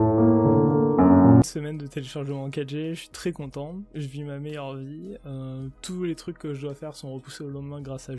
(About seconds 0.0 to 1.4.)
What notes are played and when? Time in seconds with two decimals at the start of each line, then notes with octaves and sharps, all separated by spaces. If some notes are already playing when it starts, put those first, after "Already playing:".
Already playing: A2 A5
0.18 A#3
0.44 D3
0.70 A#3
0.98 F#2
1.24 A#2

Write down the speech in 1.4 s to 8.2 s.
semaine de téléchargement en 4G. Je suis très content. Je vis ma meilleure vie. Euh, tous les trucs que je dois faire sont repoussés au lendemain grâce à ce